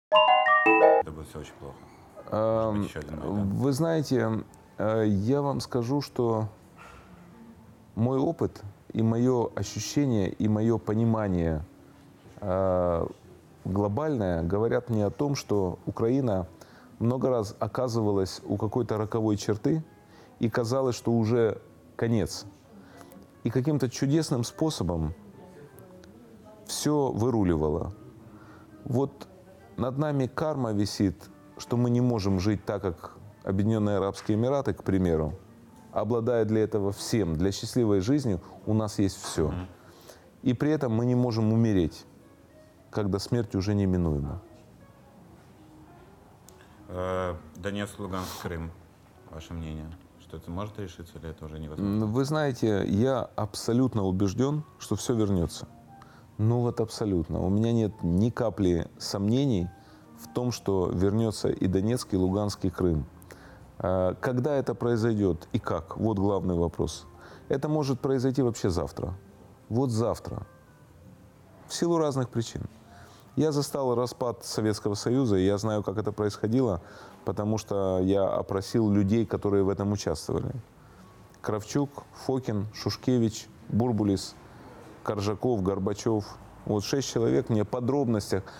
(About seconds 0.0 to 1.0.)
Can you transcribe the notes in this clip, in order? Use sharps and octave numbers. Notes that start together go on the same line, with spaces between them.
D#5 A5 B5 C6 F7
D#5 F#5 G5
D6 A#6
E4 A4 G5 B5 E7
A#4 C5 D#5 E5 G5 G#5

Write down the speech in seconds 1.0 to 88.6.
это будет все очень плохо. Может быть, Майдан. Вы знаете, э, я вам скажу, что мой опыт и мое ощущение, и мое понимание э, глобальное говорят мне о том, что Украина много раз оказывалась у какой-то роковой черты и казалось, что уже конец. И каким-то чудесным способом все выруливало. Вот над нами карма висит, что мы не можем жить так, как Объединенные Арабские Эмираты, к примеру, обладая для этого всем, для счастливой жизни у нас есть все. И при этом мы не можем умереть, когда смерть уже неминуема. Э, Донецк, Луганск, Крым. Ваше мнение? Что это может решиться или это уже невозможно? Вы знаете, я абсолютно убежден, что все вернется. Ну вот абсолютно. У меня нет ни капли сомнений в том, что вернется и Донецк, и Луганский Крым. А, Когда это произойдет и как? Вот главный вопрос. Это может произойти вообще завтра. Вот завтра. В силу разных причин. Я застал распад Советского Союза, и я знаю, как это происходило, потому что я опросил людей, которые в этом участвовали. Кравчук, Фокин, Шушкевич, Бурбулис, Коржаков, Горбачев. Вот шесть человек мне в подробностях,